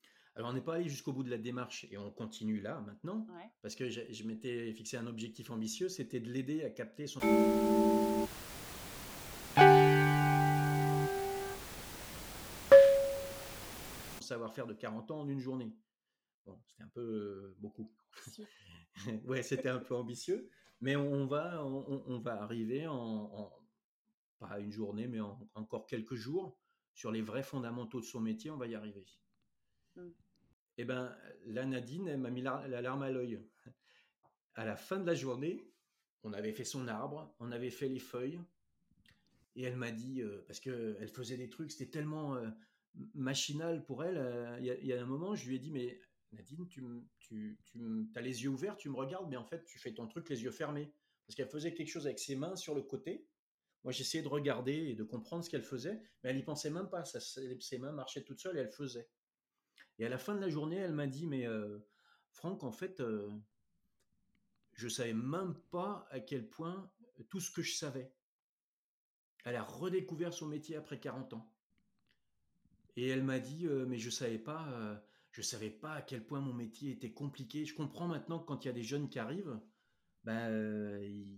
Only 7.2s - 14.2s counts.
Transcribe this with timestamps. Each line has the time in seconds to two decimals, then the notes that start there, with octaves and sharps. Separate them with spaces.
7.21 G#3 A3 E4 G4 D5 A5
9.57 D3 G4 F#5 G#5
12.72 C#5